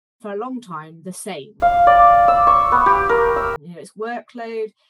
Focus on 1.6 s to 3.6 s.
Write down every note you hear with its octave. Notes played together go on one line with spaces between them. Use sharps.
F5
D5
E6
C#6
B3
G4
A#4
E6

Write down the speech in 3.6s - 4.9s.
You know, it's workload,